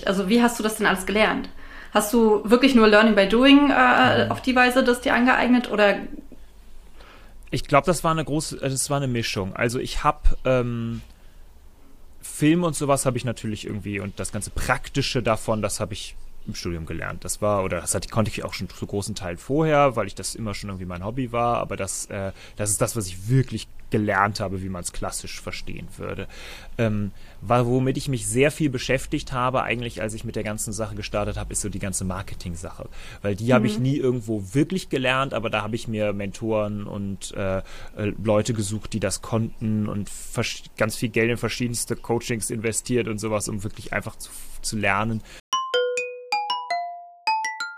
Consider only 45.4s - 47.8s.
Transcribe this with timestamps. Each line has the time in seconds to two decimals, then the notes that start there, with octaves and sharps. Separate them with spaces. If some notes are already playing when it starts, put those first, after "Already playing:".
45.53 C6
45.74 B4
45.97 D#7
46.32 G#5
46.50 B5
46.70 F5
47.27 A5
47.45 B6
47.60 F6